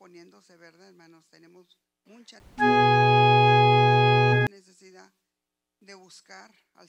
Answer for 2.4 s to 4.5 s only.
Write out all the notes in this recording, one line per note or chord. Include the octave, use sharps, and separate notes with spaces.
B2 G#4 G#5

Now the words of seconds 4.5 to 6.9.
necesidad de buscar al